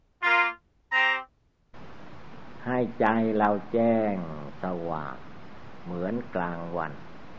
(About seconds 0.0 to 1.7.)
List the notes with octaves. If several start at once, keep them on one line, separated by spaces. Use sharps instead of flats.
A#3 F4
C4 G4 A#5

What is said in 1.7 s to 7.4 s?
ให้ใจเราแจ้งสว่างเหมือนกลางวัน